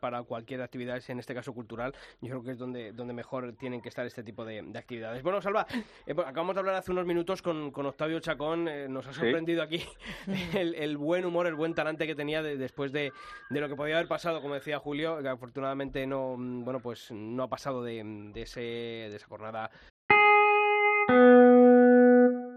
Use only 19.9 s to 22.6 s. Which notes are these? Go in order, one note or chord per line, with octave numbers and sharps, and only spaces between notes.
G#4
B3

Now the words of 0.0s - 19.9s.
para cualquier actividad, en este caso cultural. Yo creo que es donde, donde mejor tienen que estar este tipo de, de actividades. Bueno, Salva, eh, pues acabamos de hablar hace unos minutos con, con Octavio Chacón. eh, nos ha Sí. sorprendido aquí el, el buen humor, el buen talante que tenía de- después de, de lo que podía haber pasado, como decía Julio, que afortunadamente no, mm, bueno, pues no ha pasado de, de, ese, de esa jornada